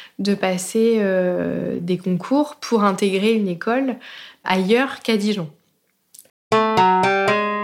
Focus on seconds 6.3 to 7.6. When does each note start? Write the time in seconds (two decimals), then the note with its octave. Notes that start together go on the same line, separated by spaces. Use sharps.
6.52 A3
6.77 F#3
7.03 G3
7.28 G#3